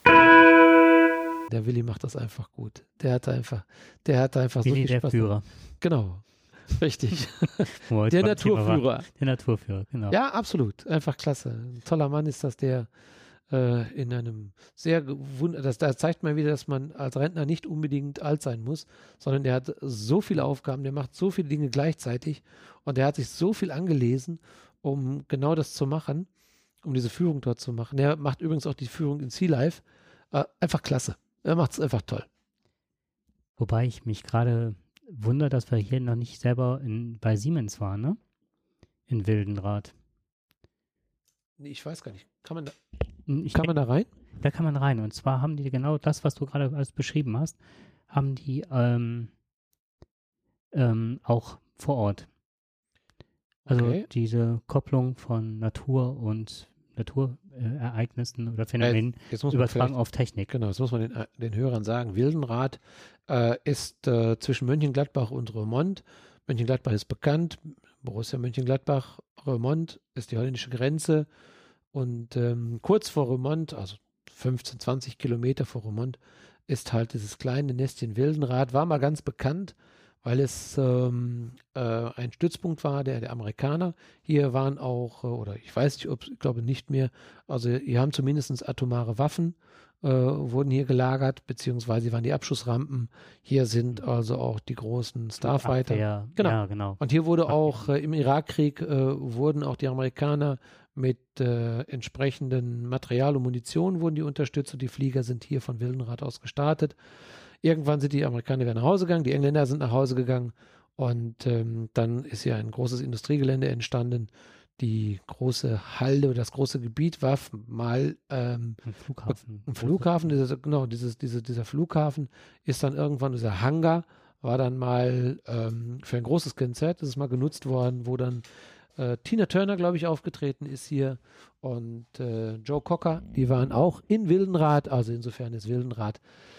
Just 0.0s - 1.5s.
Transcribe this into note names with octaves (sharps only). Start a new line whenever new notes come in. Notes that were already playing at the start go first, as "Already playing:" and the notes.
E4 B4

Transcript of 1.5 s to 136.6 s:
Der Willi macht das einfach gut. Der hat einfach, der hat einfach Willi so viel Spaß. Der Führer. Genau. Richtig. der Naturführer. Der Naturführer, genau. Ja, absolut. Einfach klasse. Ein toller Mann ist das, der äh, in einem sehr das da zeigt man wieder, dass man als Rentner nicht unbedingt alt sein muss, sondern der hat so viele Aufgaben, der macht so viele Dinge gleichzeitig und der hat sich so viel angelesen, um genau das zu machen, um diese Führung dort zu machen. Der macht übrigens auch die Führung in Sea Life. Äh, einfach klasse. Er macht es einfach toll. Wobei ich mich gerade wundere, dass wir hier noch nicht selber in, bei Siemens waren, ne? In Wildenrad. Nee, ich weiß gar nicht. Kann man da, ich kann man da rein? Da kann man rein. Und zwar haben die genau das, was du gerade alles beschrieben hast, haben die ähm, ähm, auch vor Ort. Also okay. diese Kopplung von Natur und Naturereignissen oder Phänomenen ja, übertragen auf Technik. Genau, das muss man den, den Hörern sagen. Wildenrad äh, ist äh, zwischen Mönchengladbach und Remont. Mönchengladbach ist bekannt. Borussia Mönchengladbach, Remont ist die holländische Grenze. Und ähm, kurz vor Remont, also 15, 20 Kilometer vor Remont, ist halt dieses kleine Nestchen Wildenrad, war mal ganz bekannt, weil es ähm, äh, ein Stützpunkt war der, der Amerikaner. Hier waren auch, äh, oder ich weiß nicht, ob, ich glaube nicht mehr, also hier haben zumindest atomare Waffen äh, wurden hier gelagert, beziehungsweise waren die Abschussrampen. Hier sind also auch die großen Starfighter. Abwehr. Genau. Ja, genau. Und hier wurde auch äh, im Irakkrieg äh, wurden auch die Amerikaner mit äh, entsprechenden Material und Munition wurden die unterstützt und die Flieger sind hier von Wildenrad aus gestartet. Irgendwann sind die Amerikaner wieder nach Hause gegangen, die Engländer sind nach Hause gegangen und ähm, dann ist hier ein großes Industriegelände entstanden die große Halde oder das große Gebiet war mal ähm, ein Flughafen. Ein Flughafen, dieser, genau, dieses, diese, dieser Flughafen ist dann irgendwann, dieser Hangar war dann mal ähm, für ein großes Konzert, das ist mal genutzt worden, wo dann äh, Tina Turner, glaube ich, aufgetreten ist hier und äh, Joe Cocker, die waren auch in Wildenrad, also insofern ist Wildenrad